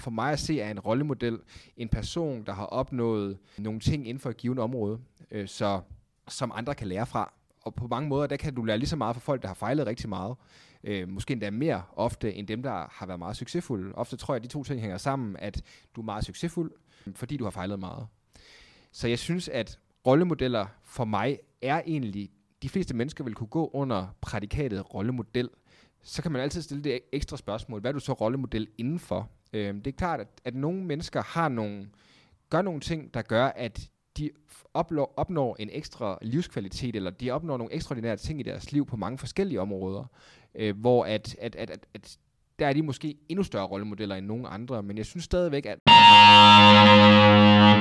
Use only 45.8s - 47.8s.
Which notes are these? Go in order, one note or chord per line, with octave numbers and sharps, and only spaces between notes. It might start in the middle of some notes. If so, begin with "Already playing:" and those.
G#2 A#5